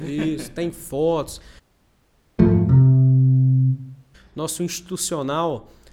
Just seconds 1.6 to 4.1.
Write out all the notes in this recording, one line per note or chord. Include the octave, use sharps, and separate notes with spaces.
F2 G#2 F3 A3
C3